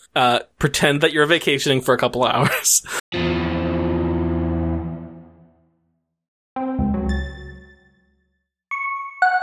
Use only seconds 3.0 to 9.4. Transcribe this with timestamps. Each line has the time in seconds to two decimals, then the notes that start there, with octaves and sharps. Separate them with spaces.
3.14 E2 F3
6.56 C4
6.79 C#2
6.94 F#3
7.09 A6
8.71 C#6
9.22 F#5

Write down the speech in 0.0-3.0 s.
uh, pretend that you're vacationing for a couple hours,